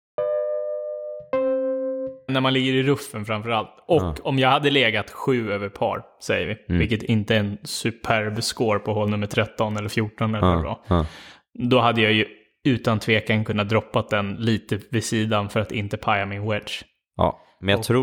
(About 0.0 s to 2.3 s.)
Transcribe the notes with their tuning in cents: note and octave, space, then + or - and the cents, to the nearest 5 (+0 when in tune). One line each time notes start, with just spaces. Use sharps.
B4 +20 D5 +40
C#4 -45 C5 +0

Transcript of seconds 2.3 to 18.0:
när man ligger i ruffen framför allt. Och Ja. om jag hade legat sju över par, säger vi, Mm. vilket inte är en superb score på hål nummer 13 eller 14 eller. Ja, Då hade jag ju utan tvekan kunnat droppat den lite vid sidan för att inte paja min wedge. ja. Men jag Och- tror